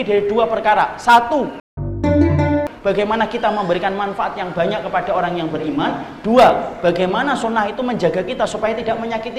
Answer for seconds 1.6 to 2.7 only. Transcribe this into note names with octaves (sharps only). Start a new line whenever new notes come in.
G1
F2 D4
E4
D3
D4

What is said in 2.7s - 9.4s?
bagaimana kita memberikan manfaat yang banyak kepada orang yang beriman. Dua, bagaimana sunnah itu menjaga kita supaya tidak menyakiti